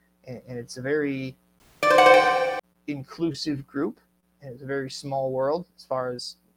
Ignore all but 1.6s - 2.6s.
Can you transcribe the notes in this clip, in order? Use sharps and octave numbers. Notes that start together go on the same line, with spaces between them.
D5
C5
F#5
C5
G5